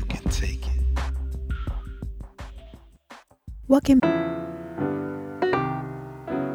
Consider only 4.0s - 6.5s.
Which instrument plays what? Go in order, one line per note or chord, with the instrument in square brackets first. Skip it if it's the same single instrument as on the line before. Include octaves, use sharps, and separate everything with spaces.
[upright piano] E2 C#3 F3 [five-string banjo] E4
[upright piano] G2 D3 G3 B3 D4
[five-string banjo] F#4
[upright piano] C2 C3 D#3 [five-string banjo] G4
[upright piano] C#3 F#3 B3 E4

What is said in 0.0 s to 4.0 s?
you can take it. What can